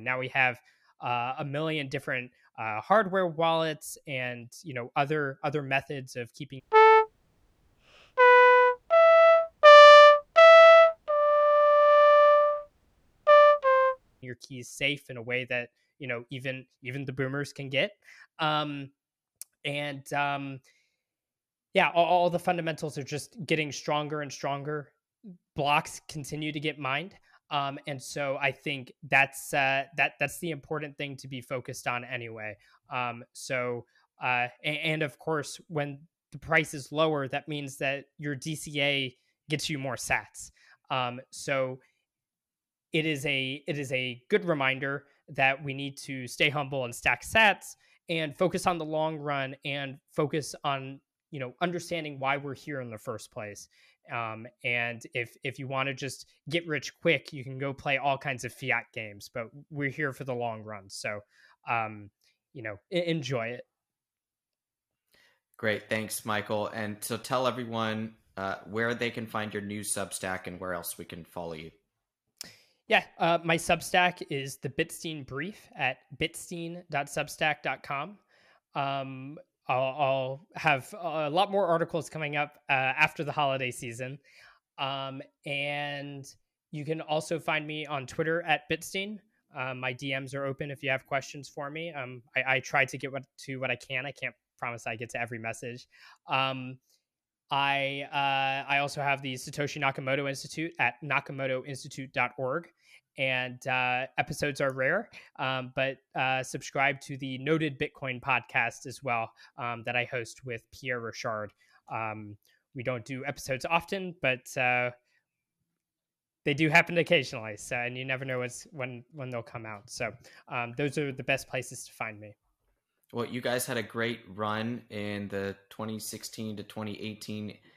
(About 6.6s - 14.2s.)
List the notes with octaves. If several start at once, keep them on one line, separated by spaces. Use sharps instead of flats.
A4
B4
E5
D5
E5
D5
D5
C5